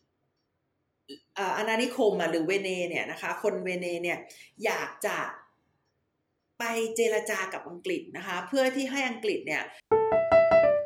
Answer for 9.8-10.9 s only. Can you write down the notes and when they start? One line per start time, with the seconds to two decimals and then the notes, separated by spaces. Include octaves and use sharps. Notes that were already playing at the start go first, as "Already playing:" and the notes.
9.91 A4
10.12 E5
10.32 E5
10.51 E5
10.63 D5